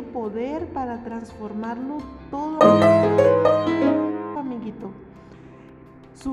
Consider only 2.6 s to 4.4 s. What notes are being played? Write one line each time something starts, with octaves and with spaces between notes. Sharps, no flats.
G#2 E3 G#3 D#5
E5
G#4
C#5
B4
D#5
E4
C#4
D#4